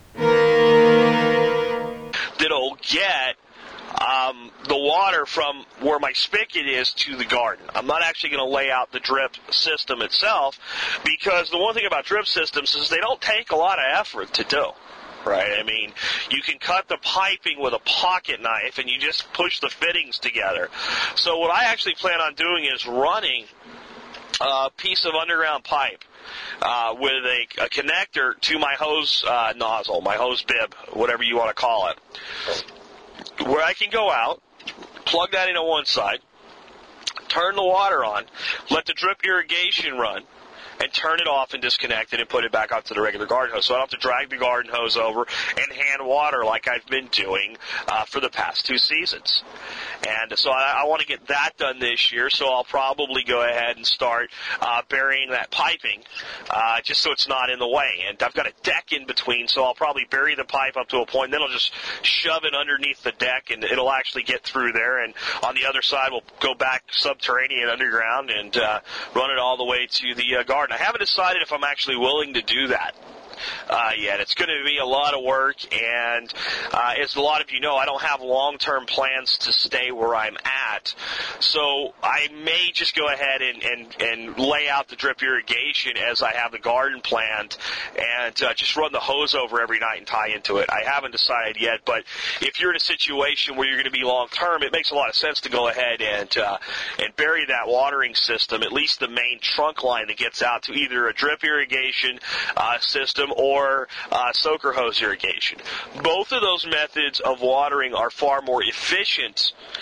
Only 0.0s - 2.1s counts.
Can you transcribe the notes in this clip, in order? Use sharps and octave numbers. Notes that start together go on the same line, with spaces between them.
D#3 A#3 A#4 B4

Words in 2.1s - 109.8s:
that'll get um, the water from where my spigot is to the garden. I'm not actually going to lay out the drip system itself because the one thing about drip systems is they don't take a lot of effort to do right? I mean, you can cut the piping with a pocket knife and you just push the fittings together. So what I actually plan on doing is running a piece of underground pipe uh, with a, a, connector to my hose uh, nozzle, my hose bib, whatever you want to call it, where I can go out, plug that in on one side, turn the water on, let the drip irrigation run, and turn it off and disconnect it and put it back onto the regular garden hose. So I don't have to drag the garden hose over and hand water like I've been doing uh, for the past two seasons. And so I, I want to get that done this year. So I'll probably go ahead and start uh, burying that piping uh, just so it's not in the way. And I've got a deck in between, so I'll probably bury the pipe up to a point. And then I'll just shove it underneath the deck, and it'll actually get through there. And on the other side, we'll go back subterranean underground and uh, run it all the way to the uh, garden. I haven't decided if I'm actually willing to do that uh, yet. It's going to be a lot of work, and uh, as a lot of you know, I don't have long-term plans to stay where I'm at. So I may just go ahead and, and, and lay out the drip irrigation as I have the garden planned, and uh, just run the hose over every night and tie into it. I haven't decided yet, but if you're in a situation where you're going to be long-term, it makes a lot of sense to go ahead and uh, and bury that watering system, at least the main trunk line that gets out to either a drip irrigation uh, system or uh, soaker hose irrigation. Both of those methods of watering are far more efficient